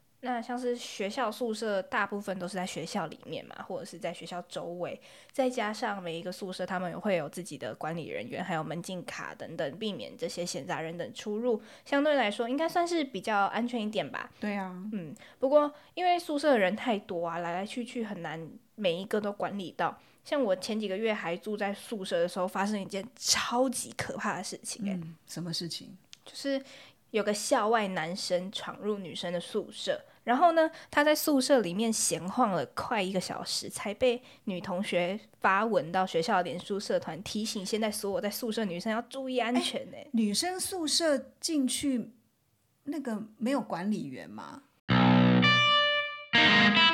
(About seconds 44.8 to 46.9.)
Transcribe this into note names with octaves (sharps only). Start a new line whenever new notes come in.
B1
D5
A#3 D#4
G#3 A#3
E4